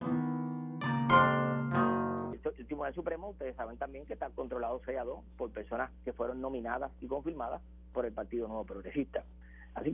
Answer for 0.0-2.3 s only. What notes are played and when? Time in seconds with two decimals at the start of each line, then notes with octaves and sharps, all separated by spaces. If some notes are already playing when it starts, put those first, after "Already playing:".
0.01 D#3 E3 B3
0.81 C#2 A#2 D5 A#5
1.10 F2 D4 G4 C5 C6 F6
1.71 F#1 D#3 F3 F#4 D#6